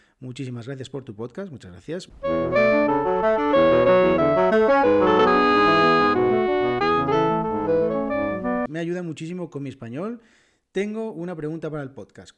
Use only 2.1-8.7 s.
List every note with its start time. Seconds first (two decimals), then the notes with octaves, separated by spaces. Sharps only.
2.23 E2 C#5
2.39 B2
2.51 C#5
2.55 A3 D5
2.72 D4
2.88 C#3 A4
3.05 F#3
3.21 A3
3.37 D4
3.53 E2 C#5
3.70 B2
3.86 F#3 C#5
4.02 E2
4.18 D3 E5
4.35 F#3
4.52 A3
4.68 C#4
4.83 G#2 B4
5.01 F#3
5.06 A4
5.17 B3 A4
5.27 G#4
5.32 D4
5.49 G#2
5.65 E3
5.82 B3
5.98 G#2
6.14 B2 F#4
6.30 A3
6.47 D4
6.63 B2
6.80 E2 G#4
6.95 C#3
7.07 G#4
7.12 E3 A4
7.28 A3
7.44 G#2 A4
7.60 E3
7.67 B4
7.77 A3
7.89 C#4 C#5
8.10 G#2 D5
8.27 F#3
8.43 B3 D5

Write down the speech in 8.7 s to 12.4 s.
Me ayuda muchísimo con mi español. Tengo una pregunta para el podcast.